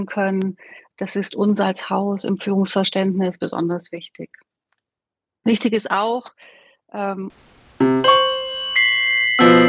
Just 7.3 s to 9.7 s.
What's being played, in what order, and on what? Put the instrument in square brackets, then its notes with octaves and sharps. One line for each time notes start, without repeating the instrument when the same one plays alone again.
[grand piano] C3
[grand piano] C5 C#6 [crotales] F#7
[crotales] B6 C7 F#7
[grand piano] B2 F3 B3 [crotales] E6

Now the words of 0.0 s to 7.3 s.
können. Das ist uns als Haus im Führungsverständnis besonders wichtig. Wichtig ist auch, ähm,